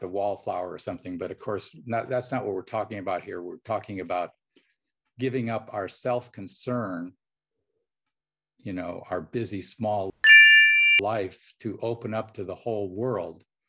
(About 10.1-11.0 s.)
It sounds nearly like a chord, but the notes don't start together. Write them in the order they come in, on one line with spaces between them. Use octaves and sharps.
A6 F7 D7